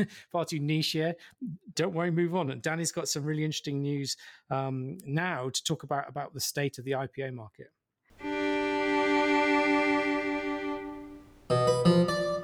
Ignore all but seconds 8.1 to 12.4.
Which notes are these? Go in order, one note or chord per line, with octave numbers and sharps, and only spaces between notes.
D4 G4
B2
B4
F3
D5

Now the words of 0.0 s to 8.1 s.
far too niche here don't worry move on and danni's got some really interesting news um, now to talk about about the state of the ipo market